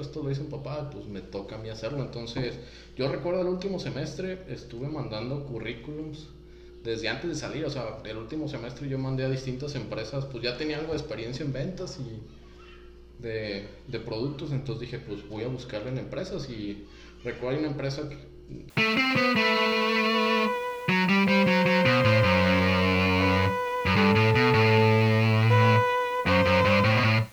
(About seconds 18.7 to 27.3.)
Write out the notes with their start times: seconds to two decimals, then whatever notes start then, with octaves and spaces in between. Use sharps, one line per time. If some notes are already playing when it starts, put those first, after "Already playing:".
18.78 A3
18.97 C4 C5
19.16 B3
19.36 A3 B4
20.13 B4
20.89 F#3
21.09 G3
21.27 G3 C5
21.47 F#3
21.66 F#3
21.86 B2
22.04 A2
22.24 F#2
23.19 B4
23.86 F#2
23.96 G2 A4
24.15 A2
24.35 B2
24.54 A2
25.50 B4
26.26 F#2 C5
26.46 F#2
26.65 G2
26.84 A2
26.95 B2
27.03 A2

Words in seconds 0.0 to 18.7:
esto lo hizo mi papá, pues me toca a mí hacerlo. Entonces, yo recuerdo el último semestre, estuve mandando currículums desde antes de salir, o sea, el último semestre yo mandé a distintas empresas, pues ya tenía algo de experiencia en ventas y de, de productos, entonces dije, pues voy a buscarle en empresas y recuerdo una empresa que,